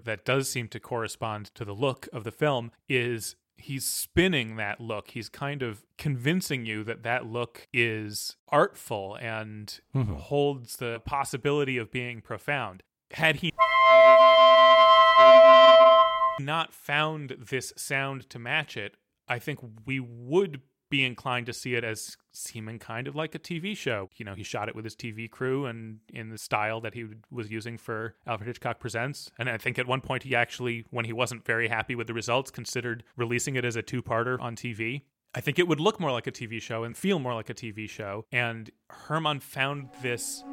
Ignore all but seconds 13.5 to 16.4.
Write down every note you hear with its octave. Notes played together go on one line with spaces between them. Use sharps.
E5 C6